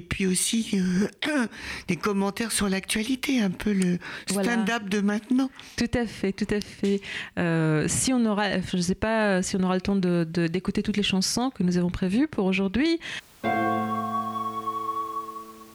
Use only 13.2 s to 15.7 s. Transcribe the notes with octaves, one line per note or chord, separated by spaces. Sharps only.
A2 C5 F5 F#5 C#6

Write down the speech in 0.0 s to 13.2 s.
puis aussi euh, des commentaires sur l'actualité, un peu le stand-up de maintenant. Tout à fait, tout à fait. Euh, si on aura, je ne sais pas si on aura le temps d'écouter de, d'écouter toutes les chansons que nous avons prévues pour aujourd'hui.